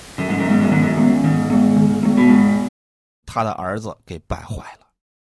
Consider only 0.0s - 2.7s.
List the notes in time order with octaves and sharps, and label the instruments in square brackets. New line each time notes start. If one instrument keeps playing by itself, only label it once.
[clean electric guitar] F#2 [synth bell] D#3
[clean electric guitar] G#2
F#2
[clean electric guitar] G#2 [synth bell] G#3 B3
[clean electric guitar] F#2
[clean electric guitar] G#2 [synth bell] D#3
[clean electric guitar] F#2
[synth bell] G#3 B3
[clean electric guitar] G#2 [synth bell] D#3
[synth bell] G#3 B3
D#3
G#3 B3
[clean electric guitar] B2
[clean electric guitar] G#2 [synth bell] G#3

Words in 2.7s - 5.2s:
他的儿子给败坏了。